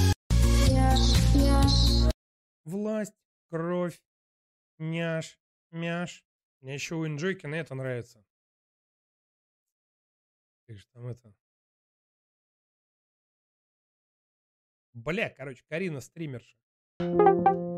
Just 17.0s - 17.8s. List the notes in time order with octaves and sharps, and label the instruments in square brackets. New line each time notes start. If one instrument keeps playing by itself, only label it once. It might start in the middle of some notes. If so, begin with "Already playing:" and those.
Already playing: [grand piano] F3
F4
[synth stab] G#4
G4
[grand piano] F3
[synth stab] G4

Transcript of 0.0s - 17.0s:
Няш, мяш. Власть, кровь, няш, мяш. Мне еще у Инджойкина это нравится. Как же там это? Бля, короче, Карина стримерша.